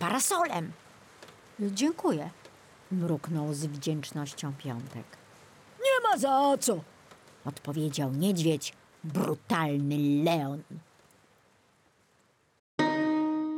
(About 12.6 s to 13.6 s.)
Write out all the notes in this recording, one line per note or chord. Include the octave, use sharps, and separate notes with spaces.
D#4